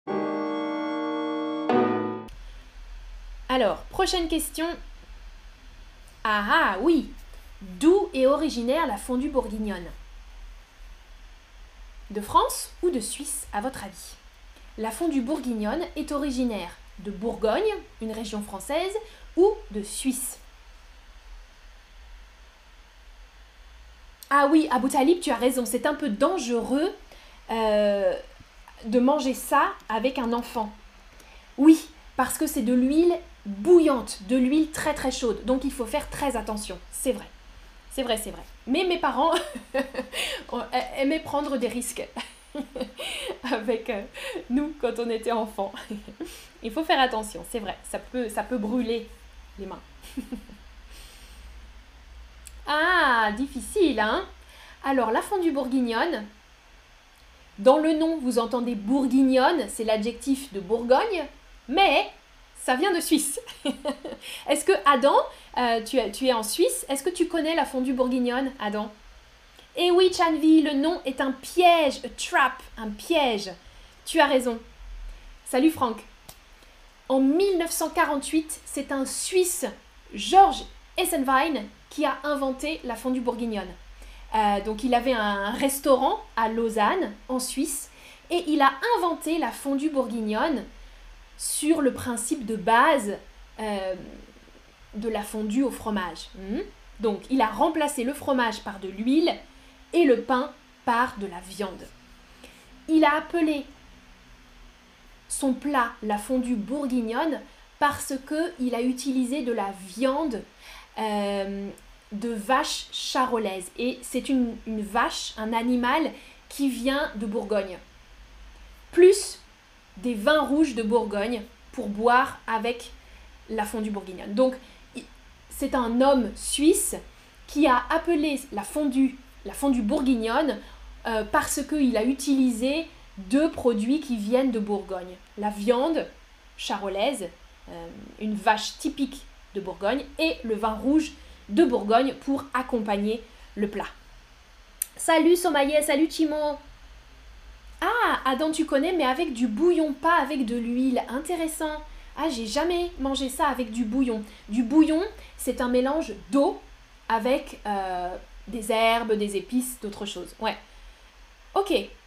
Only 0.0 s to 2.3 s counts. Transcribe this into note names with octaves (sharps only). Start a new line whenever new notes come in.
D#3 G#3 A#3 D4 G4 C#6
A2 B3 F#4 F#5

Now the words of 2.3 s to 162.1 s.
Alors, prochaine question. Ah ah, oui. D'où est originaire la fondue bourguignonne? De France ou de Suisse, à votre avis? La fondue bourguignonne est originaire de Bourgogne, une région française, ou de Suisse? Ah oui, Abou Talib, tu as raison, c'est un peu dangereux euh, de manger ça avec un enfant. Oui, parce que c'est de l'huile bouillante, de l'huile très très chaude. Donc il faut faire très attention, c'est vrai. C'est vrai, c'est vrai. Mais mes parents aimaient prendre des risques avec euh, nous quand on était enfants. il faut faire attention, c'est vrai. Ça peut, ça peut brûler les mains. Ah, difficile, hein Alors, la fondue bourguignonne. Dans le nom, vous entendez bourguignonne, c'est l'adjectif de Bourgogne, mais ça vient de Suisse. Est-ce que Adam, euh, tu, es en Suisse, est-ce que tu connais la fondue bourguignonne, Adam? Eh oui, Chanvi, le nom est un piège, a trap, un piège. Tu as raison. Salut Franck. En 1948, c'est un Suisse, Georges Essenwein, qui a inventé la fondue bourguignonne. Euh, donc il avait un restaurant à Lausanne, en Suisse, et il a inventé la fondue bourguignonne sur le principe de base euh, de la fondue au fromage. Hmm? Donc, il a remplacé le fromage par de l'huile et le pain par de la viande. Il a appelé son plat la fondue bourguignonne parce qu'il a utilisé de la viande euh, de vache charolaise. Et c'est une, vache, un animal qui vient de Bourgogne. Plus des vins rouges de Bourgogne pour boire avec la fondue bourguignonne. Donc, c'est un homme suisse qui a appelé la fondue, la fondue bourguignonne euh, parce qu'il a utilisé deux produits qui viennent de Bourgogne. La viande charolaise, euh, une vache typique de Bourgogne, et le vin rouge de Bourgogne pour accompagner le plat. Salut Somaïe, salut Chimo ah, Adam, tu connais, mais avec du bouillon, pas avec de l'huile. Intéressant. Ah, j'ai jamais mangé ça avec du bouillon. Du bouillon, c'est un mélange d'eau avec euh, des herbes, des épices, d'autres choses. Ouais. Ok.